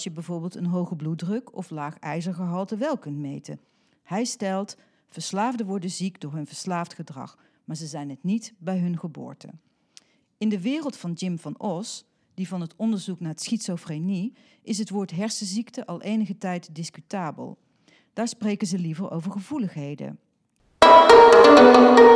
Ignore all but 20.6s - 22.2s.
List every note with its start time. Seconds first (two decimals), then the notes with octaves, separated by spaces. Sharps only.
20.82 E4
21.09 A#4
21.32 G#3
21.44 D4
21.57 B3
21.74 B3
21.97 A#4